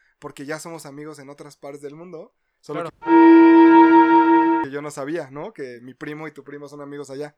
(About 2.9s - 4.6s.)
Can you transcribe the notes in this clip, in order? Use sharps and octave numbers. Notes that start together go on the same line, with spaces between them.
E4 A#4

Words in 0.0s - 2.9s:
porque ya somos amigos en otras partes del mundo. Solo Claro.